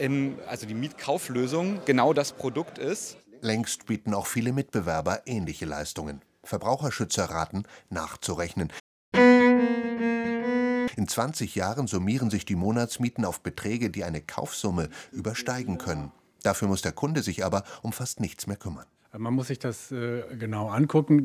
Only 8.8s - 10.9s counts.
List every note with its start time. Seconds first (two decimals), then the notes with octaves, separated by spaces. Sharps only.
9.14 B3
9.57 A#3
9.99 A#3
10.41 B3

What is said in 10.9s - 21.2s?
In 20 Jahren summieren sich die Monatsmieten auf Beträge, die eine Kaufsumme übersteigen können. Dafür muss der Kunde sich aber um fast nichts mehr kümmern. Man muss sich das äh, genau angucken.